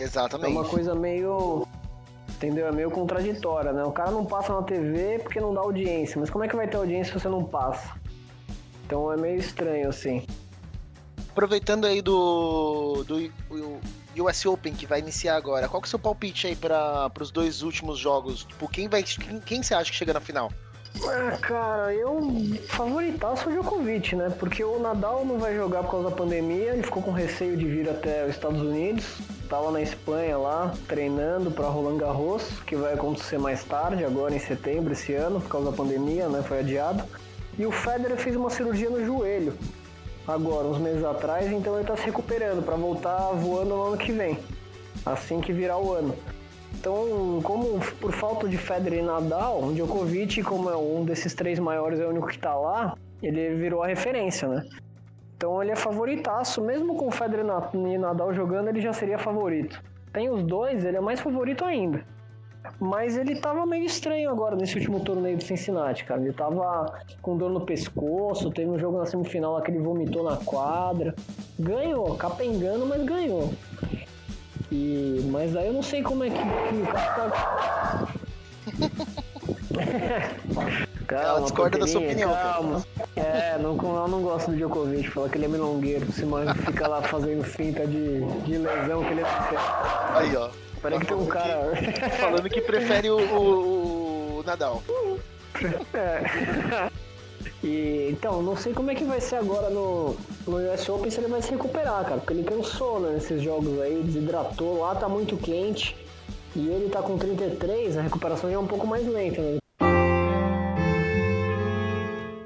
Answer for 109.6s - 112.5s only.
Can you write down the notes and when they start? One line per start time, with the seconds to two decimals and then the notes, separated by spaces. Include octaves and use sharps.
109.81 F2 G4 C5 D6
110.26 G3
110.77 D#2 E3 A4 C5
111.14 G2 F#3
111.52 A3 G#4